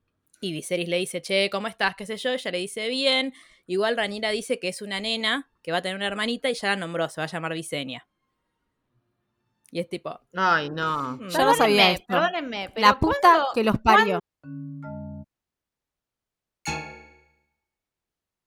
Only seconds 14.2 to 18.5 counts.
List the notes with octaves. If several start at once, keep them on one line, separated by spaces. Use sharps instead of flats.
D3 C#4
F2 G#3 D#5 A5 F6
D2 D#3 G#5 A5 F6 C#7